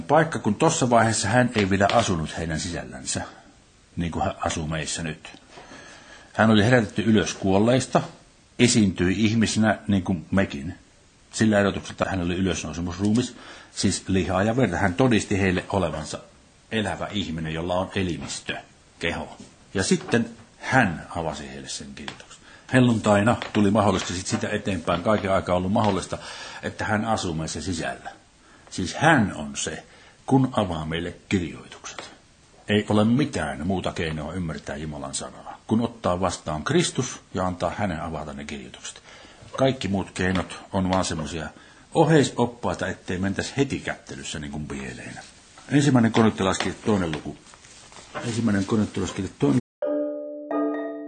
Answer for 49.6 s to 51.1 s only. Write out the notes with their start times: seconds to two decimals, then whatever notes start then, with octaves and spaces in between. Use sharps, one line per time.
49.82 D4 A4 C5 D5
50.51 D4 A4 C5 E5
50.74 E5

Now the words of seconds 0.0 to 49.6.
paikka, kun tuossa vaiheessa hän ei vielä asunut heidän sisällänsä, niin kuin hän asuu meissä nyt. Hän oli herätetty ylös kuolleista, esiintyi ihmisenä niin kuin mekin. Sillä erotuksella hän oli ylösnousemusruumis, siis lihaa ja verta. Hän todisti heille olevansa elävä ihminen, jolla on elimistö, keho. Ja sitten hän avasi heille sen kirjoituksen. Helluntaina tuli mahdollista sit sitä eteenpäin, kaiken aikaa ollut mahdollista, että hän asuu meissä sisällä. Siis hän on se, kun avaa meille kirjoitukset. Ei ole mitään muuta keinoa ymmärtää Jumalan sanaa, kun ottaa vastaan Kristus ja antaa hänen avata ne kirjoitukset. Kaikki muut keinot on vaan semmoisia oheisoppaita, ettei mentäisi heti kättelyssä niin kuin pieleen. Ensimmäinen konettilaskirja, toinen luku. Ensimmäinen konettilaskirja, toinen